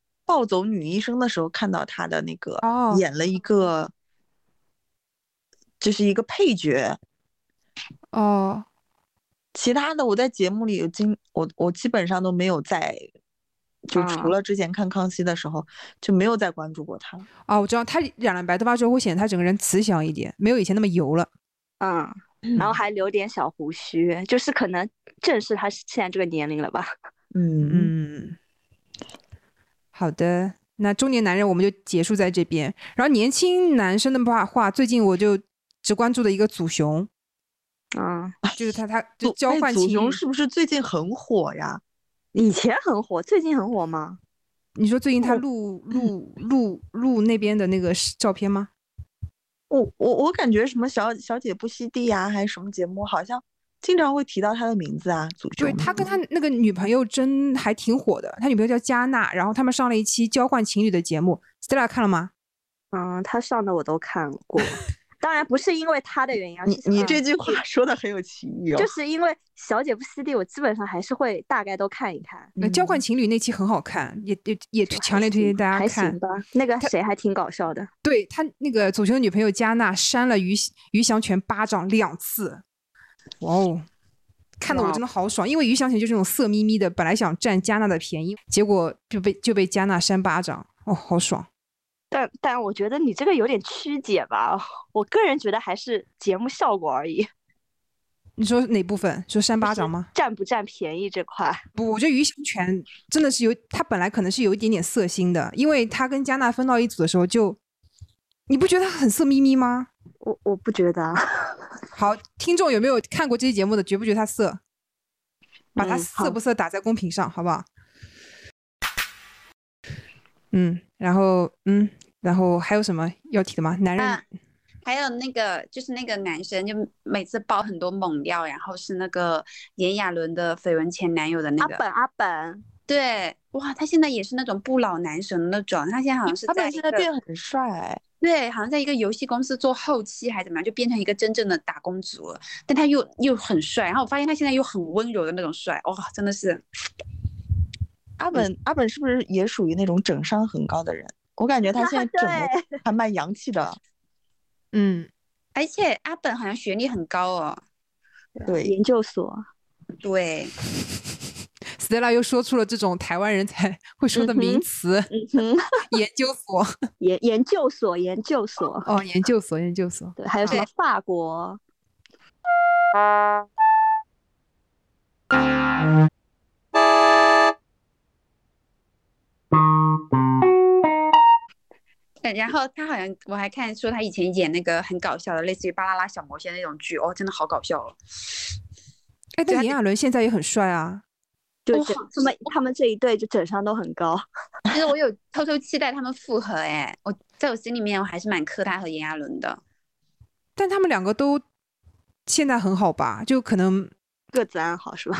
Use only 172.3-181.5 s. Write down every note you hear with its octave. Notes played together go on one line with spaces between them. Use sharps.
F5
G#3
A5
D2 C4 F6
D#3
E4 G#4 D5 A5
D#3
C3
F#4
D#4
A#5